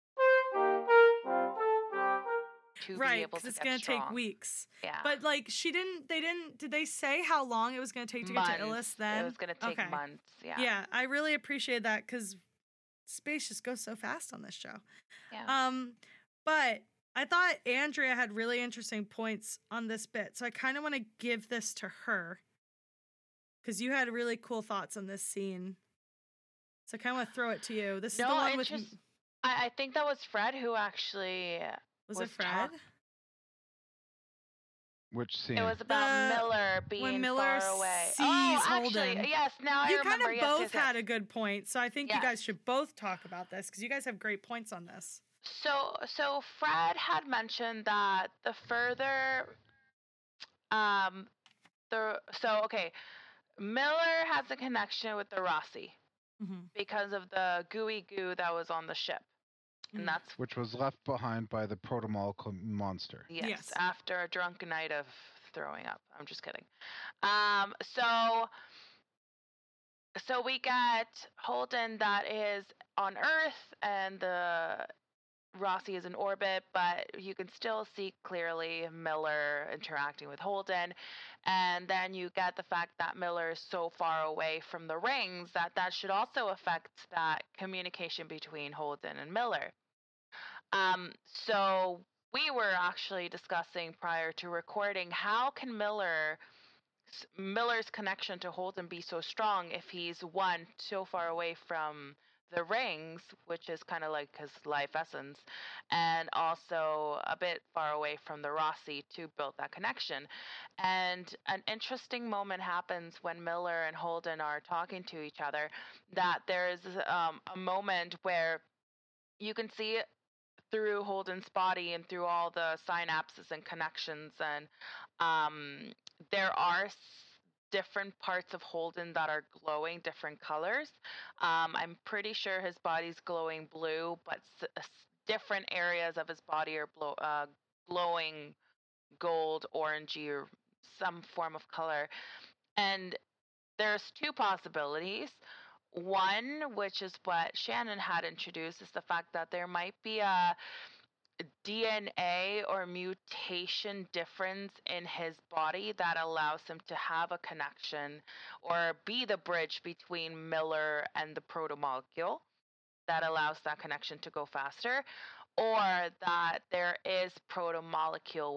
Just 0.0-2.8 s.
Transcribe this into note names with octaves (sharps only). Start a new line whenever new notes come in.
C5
A#3 D#4 G4
A#4
G3 C4 F4
A4
G3 C4 G4
A#4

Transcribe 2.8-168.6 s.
to be right able because to it's gonna strong. take weeks. Yeah. But like, she didn't. They didn't. Did they say how long it was gonna take to get to Months. Ilus? Then it was going to take Okay. months. Yeah. Yeah, I really appreciate that because space just goes so fast on this show. Yeah. Um, but I thought Andrea had really interesting points on this bit, so I kind of want to give this to her because you had really cool thoughts on this scene. So I kind of want to throw it to you. This is No, the one with just- I, I think that was Fred who actually. was it was Fred? talk- Which scene? It was about The- Miller being Miller far away. sees oh, actually, Holden. yes. Now I you remember. kind of yes, both yes, yes. had a good point, so I think you guys should both talk about this because you guys have great points on this. So, so Fred had mentioned that the further, um, the so okay, Miller has a connection with the Roci Mm-hmm. because of the gooey goo that was on the ship, Mm. and that's Which was left behind by the protomolecule monster. yes, Yes. after a drunken night of throwing up. I'm just kidding. Um, so. So we get Holden that is on Earth and the Roci is in orbit, but you can still see clearly Miller interacting with Holden. And then you get the fact that Miller is so far away from the rings that that should also affect that communication between Holden and Miller. Um, so we were actually discussing prior to recording how can Miller Miller's connection to Holden be so strong if he's one so far away from the rings, which is kind of like his life essence, and also a bit far away from the Roci to build that connection. And an interesting moment happens when Miller and Holden are talking to each other. That there's um, a moment where you can see through Holden's body and through all the synapses and connections, and um, there are different parts of Holden that are glowing different colors. Um, I'm pretty sure his body's glowing blue, but s- s- different areas of his body are blow, uh, glowing gold, orangey, or some form of color. And there's two possibilities. One, which is what Shannon had introduced, is the fact that there might be a DNA or mutation difference in his body that allows him to have a connection or be the bridge between Miller and the protomolecule that allows that connection to go faster, or that there is protomolecule